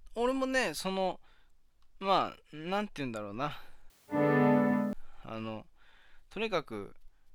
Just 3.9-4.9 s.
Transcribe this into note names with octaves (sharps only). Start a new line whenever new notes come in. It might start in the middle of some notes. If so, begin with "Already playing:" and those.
D3 G#3 B3 D4 A4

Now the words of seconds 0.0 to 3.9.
俺もね、その、まあ、なんて言うんだろうな。